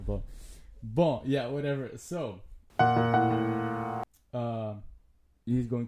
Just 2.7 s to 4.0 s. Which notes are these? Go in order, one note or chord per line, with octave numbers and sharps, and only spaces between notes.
A#2 F#5
A#2
A2 F#5
A2